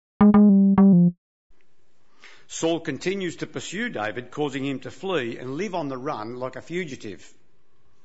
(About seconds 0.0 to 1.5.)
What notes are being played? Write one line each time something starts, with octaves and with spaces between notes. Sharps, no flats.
G#3
G#3
G3
G3
F3